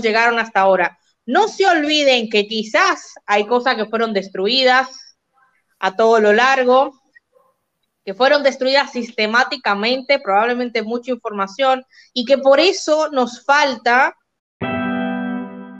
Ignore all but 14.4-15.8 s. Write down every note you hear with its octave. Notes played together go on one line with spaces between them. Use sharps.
G3 B3 E5 G5